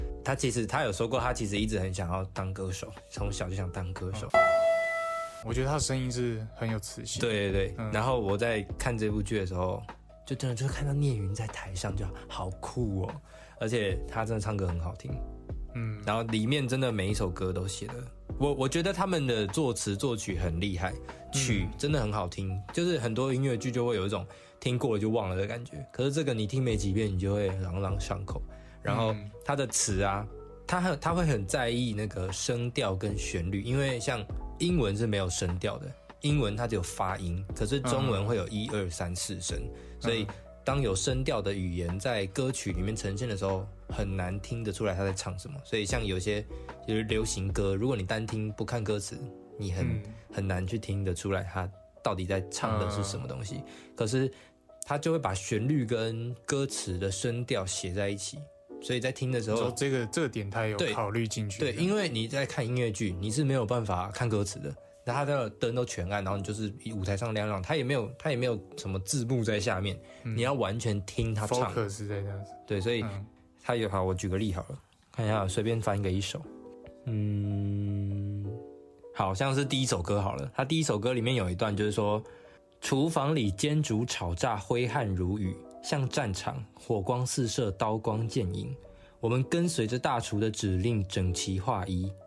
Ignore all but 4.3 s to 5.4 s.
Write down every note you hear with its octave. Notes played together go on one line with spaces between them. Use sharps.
E5